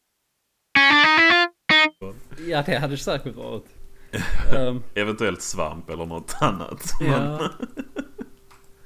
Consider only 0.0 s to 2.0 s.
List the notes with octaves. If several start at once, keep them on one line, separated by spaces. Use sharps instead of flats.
C#4
D4
D#4
E4
F4
D#4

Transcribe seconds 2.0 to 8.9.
vad? ja det hade säkert varit. Ehm, Eventuellt svamp eller något annat. ja,